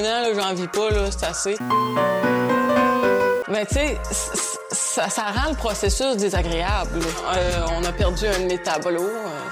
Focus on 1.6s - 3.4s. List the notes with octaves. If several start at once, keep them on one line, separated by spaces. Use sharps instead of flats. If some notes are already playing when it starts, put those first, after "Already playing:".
Already playing: B2
A3 C6
F#3 D5
B2 B4
B2 C5
D5
B3 C5
G3 B4
B4